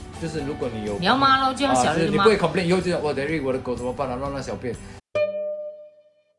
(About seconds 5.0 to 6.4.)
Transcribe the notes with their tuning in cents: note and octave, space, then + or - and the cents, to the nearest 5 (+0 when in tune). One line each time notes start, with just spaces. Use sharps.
D5 +45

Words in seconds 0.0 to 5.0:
就是如果你有你要骂咯，就要小人骂啊就是你不。会 complain 以后就讲哇 Derry 我的狗怎么办啊，乱乱小便。